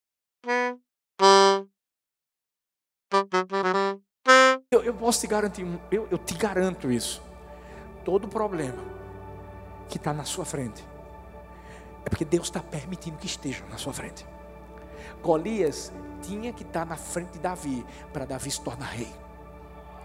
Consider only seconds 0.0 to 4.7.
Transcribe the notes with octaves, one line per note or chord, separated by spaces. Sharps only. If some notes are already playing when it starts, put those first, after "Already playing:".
B3
G3
G3
F#3
G3
F#3
G3
C4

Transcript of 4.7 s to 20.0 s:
eu, eu posso te garantir, eu, eu te garanto isso. Todo problema que está na sua frente é porque Deus está permitindo que esteja na sua frente. Golias tinha que estar tá na frente de Davi para Davi se tornar rei.